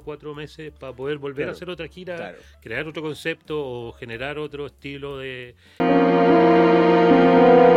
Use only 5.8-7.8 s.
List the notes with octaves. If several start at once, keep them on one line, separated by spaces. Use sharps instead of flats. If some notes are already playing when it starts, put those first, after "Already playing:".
Already playing: F3 A#3 C4 D#4
C#4
E4
C4
B3